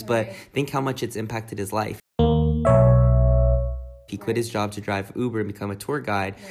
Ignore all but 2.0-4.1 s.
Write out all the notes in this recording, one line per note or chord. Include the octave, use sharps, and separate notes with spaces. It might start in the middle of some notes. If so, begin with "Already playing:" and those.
D#2 A#3
B1 C#5 E5